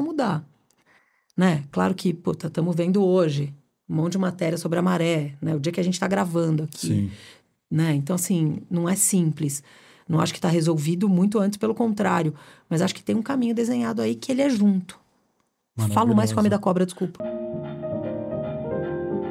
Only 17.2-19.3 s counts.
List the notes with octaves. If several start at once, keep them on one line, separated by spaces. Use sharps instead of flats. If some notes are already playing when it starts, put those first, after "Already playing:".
Already playing: A#1 A#2 A3 D#5
F2 D3 F3 A3
D#5
A#1 A2 A3 D#4 D5
C5
F1 D#2 D3 G3 D#5
A#4
F2 D#3 G3 C5
A#2 G3 D4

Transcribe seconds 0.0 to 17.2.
a mudar. Né? Claro que, puta, estamos vendo hoje um monte de matéria sobre a maré, né? O dia que a gente está gravando aqui. Sim. Né? Então, assim, não é simples. Não acho que está resolvido muito antes, pelo contrário. Mas acho que tem um caminho desenhado aí que ele é junto. Falo mais com a da cobra, desculpa.